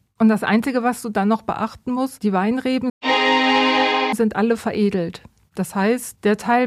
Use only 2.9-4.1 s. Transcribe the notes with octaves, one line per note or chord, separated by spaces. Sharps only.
C4 D#4 G#4 A#5